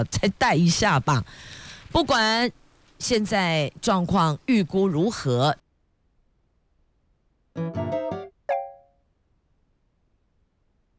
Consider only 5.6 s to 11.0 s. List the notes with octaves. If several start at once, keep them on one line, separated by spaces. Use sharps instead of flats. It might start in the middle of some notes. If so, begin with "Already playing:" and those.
E3 C#4
G2 A#2 D3 E5 A#5
D#4 C5 E5 A#5
G4 C#5 D5 F5 F#5
C#5 F5 G5